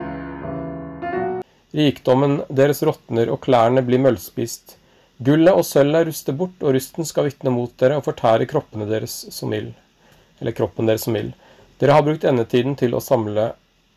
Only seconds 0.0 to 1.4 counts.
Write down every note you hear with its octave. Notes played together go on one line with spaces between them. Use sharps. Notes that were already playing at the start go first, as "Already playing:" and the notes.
Already playing: C#2 C#3 E3 F4
D#2 C#3 E3
F4
B1 A#2 F#4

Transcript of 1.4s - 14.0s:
Rikdommen deres råtner, og klærne blir møllspist. Gullet og sølvet ruster bort, og rusten skal vitne mot dere og fortære kroppene deres som ild. Eller kroppen deres som ild. Dere har brukt endetiden til å samle